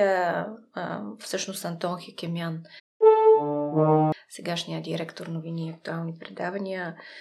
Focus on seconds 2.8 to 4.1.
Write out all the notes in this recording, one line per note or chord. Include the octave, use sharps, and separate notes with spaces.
A4
D3
D#3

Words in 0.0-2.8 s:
А, а, всъщност Антон Хекемян,